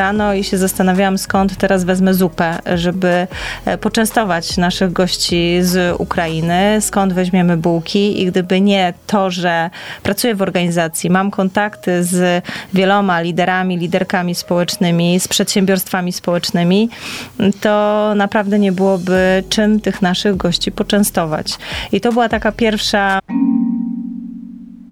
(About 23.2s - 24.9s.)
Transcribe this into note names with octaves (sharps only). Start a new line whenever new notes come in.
F#3 G3 A#3 C4 C#4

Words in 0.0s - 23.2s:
rano i się zastanawiałam, skąd teraz wezmę zupę, żeby e, poczęstować naszych gości z Ukrainy, skąd weźmiemy bułki i gdyby nie to, że pracuję w organizacji, mam kontakty z wieloma liderami, liderkami społecznymi, z przedsiębiorstwami społecznymi, to naprawdę nie byłoby czym tych naszych gości poczęstować. I to była taka pierwsza,